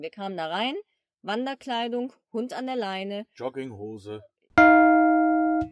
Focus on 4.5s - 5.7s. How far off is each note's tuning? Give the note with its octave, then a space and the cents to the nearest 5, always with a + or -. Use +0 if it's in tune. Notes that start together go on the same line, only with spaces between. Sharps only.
D#4 +25 F5 +0